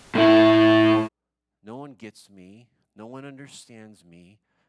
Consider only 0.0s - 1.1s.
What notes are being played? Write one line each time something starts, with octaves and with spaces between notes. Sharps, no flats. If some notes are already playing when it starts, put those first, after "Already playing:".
A2 E4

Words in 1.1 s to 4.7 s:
no one gets me, no one understands me,